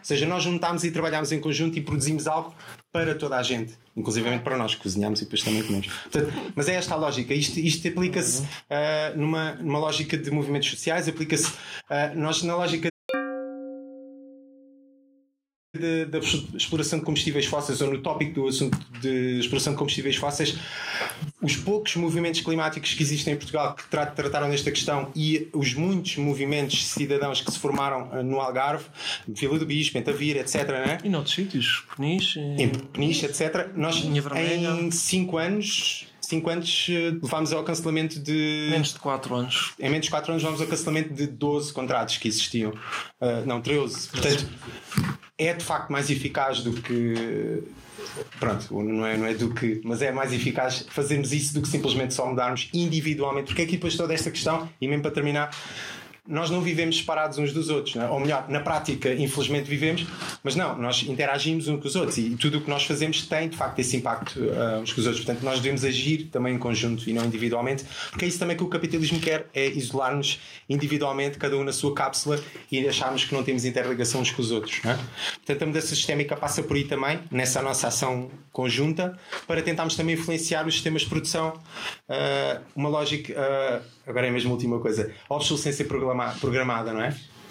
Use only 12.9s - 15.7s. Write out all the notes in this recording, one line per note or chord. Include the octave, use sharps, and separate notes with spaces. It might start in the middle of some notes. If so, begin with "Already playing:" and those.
C#4 C5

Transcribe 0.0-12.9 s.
Ou seja, nós juntámos e trabalhámos em conjunto e produzimos algo para toda a gente, inclusive para nós que cozinhamos e depois também comemos. Portanto, mas é esta a lógica. Isto, isto aplica-se uh, numa, numa lógica de movimentos sociais, aplica-se uh, nós na lógica